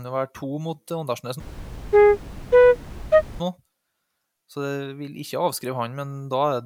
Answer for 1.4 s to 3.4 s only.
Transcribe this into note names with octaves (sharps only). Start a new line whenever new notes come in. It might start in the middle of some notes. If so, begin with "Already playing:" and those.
G#4
B4
D#5